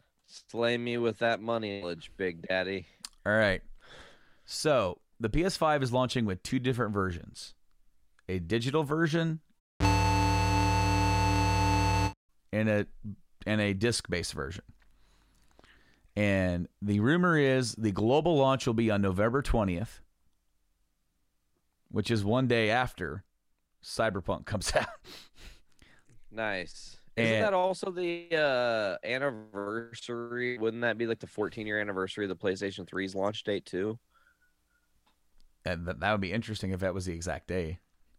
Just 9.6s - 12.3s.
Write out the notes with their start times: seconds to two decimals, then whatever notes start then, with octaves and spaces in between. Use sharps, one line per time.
9.80 A#1 G2 A5